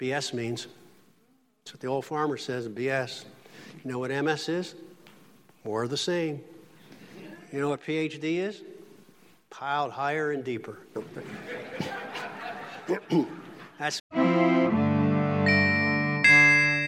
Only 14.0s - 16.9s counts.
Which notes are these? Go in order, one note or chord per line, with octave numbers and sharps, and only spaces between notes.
F3 C4 E4
G2 D3 A3
A#6 D7
D3 G#6 C7 E7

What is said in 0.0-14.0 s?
BS means? That's what the old farmer says, BS. You know what MS is? More of the same. You know what PhD is? Piled higher and deeper. That's